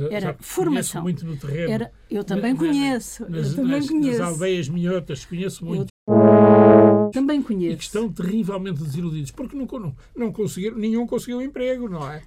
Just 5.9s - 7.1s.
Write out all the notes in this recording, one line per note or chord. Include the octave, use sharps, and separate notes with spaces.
A2 G#3